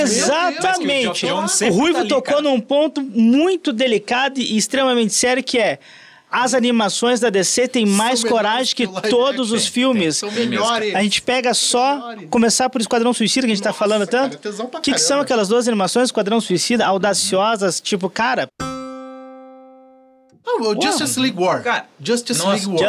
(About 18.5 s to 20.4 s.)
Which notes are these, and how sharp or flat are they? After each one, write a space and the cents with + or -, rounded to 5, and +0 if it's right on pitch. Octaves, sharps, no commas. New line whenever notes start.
C4 +0 D6 +0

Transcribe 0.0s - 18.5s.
Exatamente. Que o o Ruivo tá ali, tocou cara. num ponto muito delicado e extremamente sério que é as animações da DC têm mais coragem que todos os filmes. São melhores. A gente pega só, Melhores. começar por Esquadrão Suicida, que a gente tá falando tanto. O que, que são aquelas duas animações, Esquadrão Suicida, audaciosas, tipo, cara.